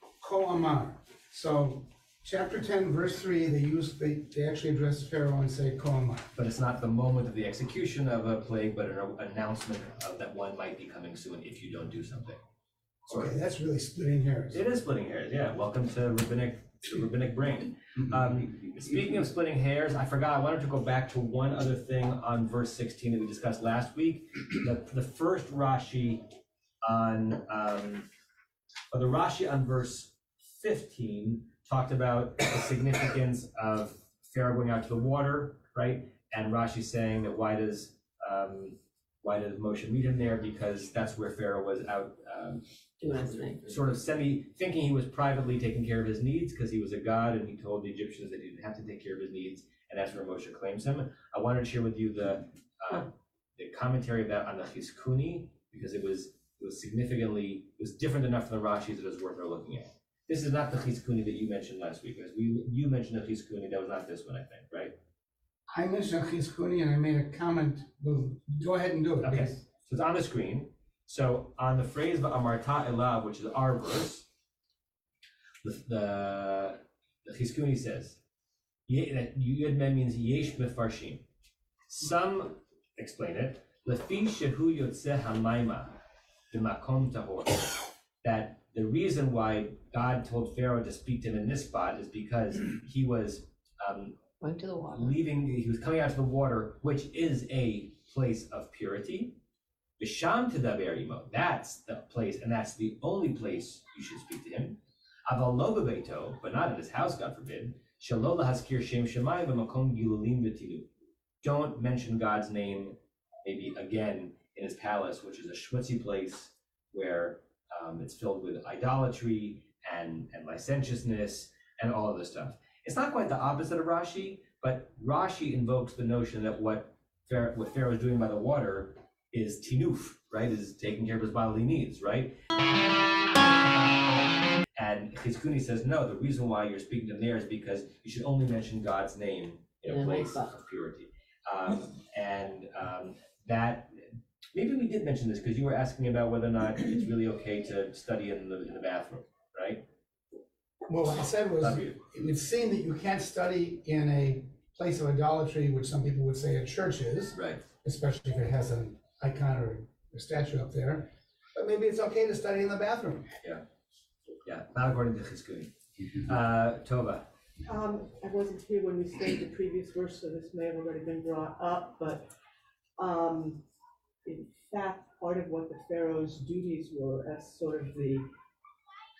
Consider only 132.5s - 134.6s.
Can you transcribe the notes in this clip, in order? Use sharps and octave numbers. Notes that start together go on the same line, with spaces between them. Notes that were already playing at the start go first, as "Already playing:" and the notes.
Already playing: E4
C#3
G3
G3
F3 C#4
E3
C#3
C3
C#3
C3
C#3
E3
F3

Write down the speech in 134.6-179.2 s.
And Chizkuni says, no, the reason why you're speaking to him there is because you should only mention God's name in In a a place of purity. Um, and um, that, maybe we did mention this because you were asking about whether or not it's really okay to study in the, in the bathroom, right? Well, what I said was, Love it would seem that you can't study in a place of idolatry, which some people would say a church is, Right. especially if it has an icon or a statue up there. But maybe it's okay to study in the bathroom. Yeah, yeah, not according to Chizkuni. Uh, Tova. Um, I wasn't here when we studied the previous verse, so this may have already been brought up, but, um, in fact, part of what the Pharaoh's duties were as sort of the